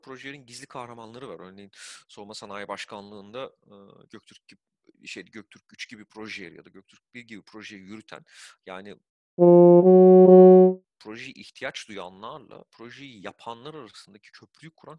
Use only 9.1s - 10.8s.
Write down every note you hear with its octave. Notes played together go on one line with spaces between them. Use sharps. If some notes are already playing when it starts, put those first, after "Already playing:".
F3
F#3
F#3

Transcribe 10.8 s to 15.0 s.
projeyi ihtiyaç duyanlarla projeyi yapanlar arasındaki köprüyü kuran